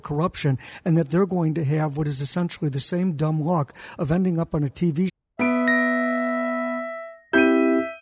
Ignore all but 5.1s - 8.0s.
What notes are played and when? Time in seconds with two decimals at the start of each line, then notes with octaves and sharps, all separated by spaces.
5.39 B3 E5 D7
5.68 A#6
7.33 C4 E4 G4 E5 G6 D#7